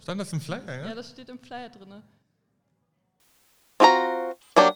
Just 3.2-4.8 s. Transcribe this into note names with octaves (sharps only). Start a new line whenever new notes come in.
C4 F4 F#4 E5 A#5
F#3 A#3 D4 G4